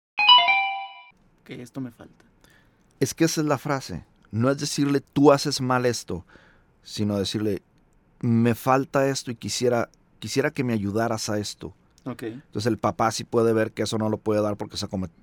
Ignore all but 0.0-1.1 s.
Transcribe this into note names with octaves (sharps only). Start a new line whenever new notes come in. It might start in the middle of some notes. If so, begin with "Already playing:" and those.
G#5
B5
F5
G5